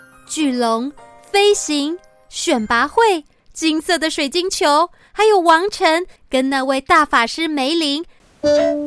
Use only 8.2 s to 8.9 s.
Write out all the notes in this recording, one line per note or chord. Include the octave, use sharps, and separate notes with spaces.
D4 D5
E5